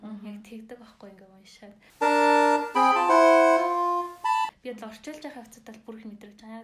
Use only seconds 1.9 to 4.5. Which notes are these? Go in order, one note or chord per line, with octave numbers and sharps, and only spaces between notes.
D4 A#4 A5
C4 G#4 G5 B5
F4 A5
E4 C5 F#5
F4
A5 B5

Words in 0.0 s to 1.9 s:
Яг тэгдэг байхгүй ингээ уншаад.